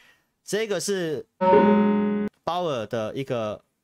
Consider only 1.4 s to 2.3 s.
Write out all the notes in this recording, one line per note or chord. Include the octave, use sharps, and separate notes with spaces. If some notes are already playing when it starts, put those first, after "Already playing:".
Already playing: F#3
G#3